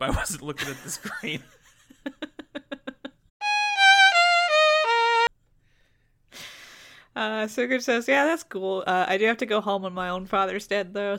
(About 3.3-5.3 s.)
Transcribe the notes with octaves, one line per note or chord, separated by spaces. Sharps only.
G#5
G5
F5
D#5
A#4